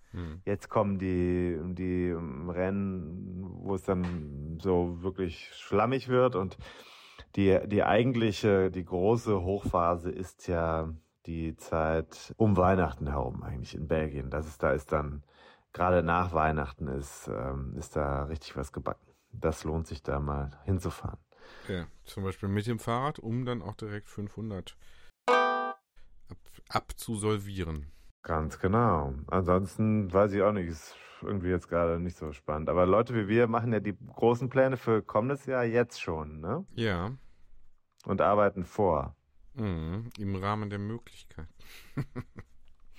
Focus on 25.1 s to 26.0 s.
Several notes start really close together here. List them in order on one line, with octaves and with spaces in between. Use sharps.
B3 A3 G4